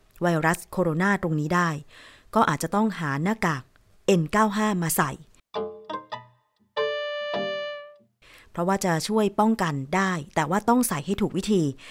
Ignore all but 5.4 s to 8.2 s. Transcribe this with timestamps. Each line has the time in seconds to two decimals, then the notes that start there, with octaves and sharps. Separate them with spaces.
5.54 F2 G#3 D6
5.90 D#4 C5
6.12 D#5 A5 B5
6.77 A4 C5 D5
7.34 D#2 C#3 G3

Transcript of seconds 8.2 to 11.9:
เพราะว่าจะช่วยป้องกันได้ แต่ว่าต้องใส่ให้ถูกวิธี